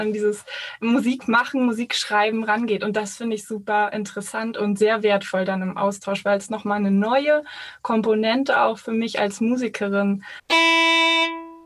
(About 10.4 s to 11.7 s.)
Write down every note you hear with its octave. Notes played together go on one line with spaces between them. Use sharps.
E4